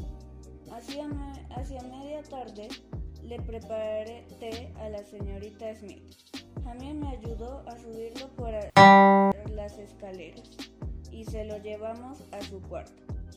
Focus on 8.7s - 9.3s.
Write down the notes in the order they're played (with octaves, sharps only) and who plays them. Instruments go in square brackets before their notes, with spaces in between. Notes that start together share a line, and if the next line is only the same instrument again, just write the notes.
[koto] G3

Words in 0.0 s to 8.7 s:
Hacia, hacia media tarde le preparé té a la señorita Smith. Jamie me ayudó a subirlo por